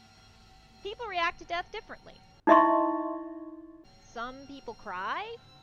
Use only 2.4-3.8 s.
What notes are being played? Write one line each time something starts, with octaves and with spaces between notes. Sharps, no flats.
D#4 E4 D#5 E5 C6 C#6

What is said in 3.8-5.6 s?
Some people cry,